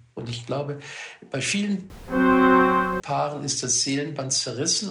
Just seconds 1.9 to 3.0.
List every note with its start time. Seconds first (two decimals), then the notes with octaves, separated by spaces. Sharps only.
2.09 F#3 C4 C5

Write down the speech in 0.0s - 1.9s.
Und ich glaube, bei vielen